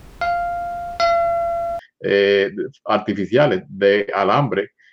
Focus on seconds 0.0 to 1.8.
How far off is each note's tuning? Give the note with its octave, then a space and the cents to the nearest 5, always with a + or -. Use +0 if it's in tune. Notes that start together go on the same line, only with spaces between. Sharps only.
F5 -5
F5 -45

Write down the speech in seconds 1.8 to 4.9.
eh, artificiales de alambre